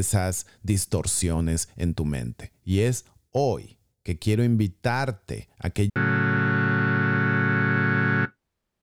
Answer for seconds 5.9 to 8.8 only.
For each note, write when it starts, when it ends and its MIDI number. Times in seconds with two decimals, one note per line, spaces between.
5.96 8.25 45
5.96 8.25 49
5.96 8.25 54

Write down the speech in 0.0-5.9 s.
esas distorsiones en tu mente. Y es hoy que quiero invitarte a que